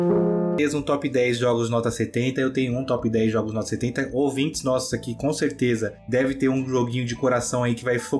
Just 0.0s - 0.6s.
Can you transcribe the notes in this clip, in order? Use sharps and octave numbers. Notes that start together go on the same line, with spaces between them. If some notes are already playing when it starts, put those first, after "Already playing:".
Already playing: F3
G#3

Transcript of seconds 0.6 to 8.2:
um top 10 jogos nota 70, eu tenho um top 10 jogos nota 70. Ouvintes nossos aqui com certeza deve ter um joguinho de coração aí que vai for